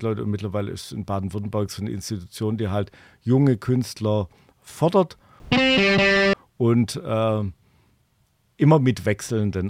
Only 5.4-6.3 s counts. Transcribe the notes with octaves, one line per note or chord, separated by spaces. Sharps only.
B3
C4
G3
G3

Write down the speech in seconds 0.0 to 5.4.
Leute und mittlerweile ist in Baden-Württemberg so eine Institution, die halt junge Künstler fordert